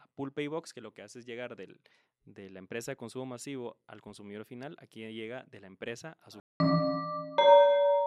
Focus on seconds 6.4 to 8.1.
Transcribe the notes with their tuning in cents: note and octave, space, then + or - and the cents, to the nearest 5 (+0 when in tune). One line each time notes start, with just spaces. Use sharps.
E3 +0 D6 +0
D5 -45 A#5 +0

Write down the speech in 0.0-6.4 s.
a Pool Paybox, que lo que hace es llegar del, de la empresa de consumo masivo al consumidor final, aquí llega de la empresa a su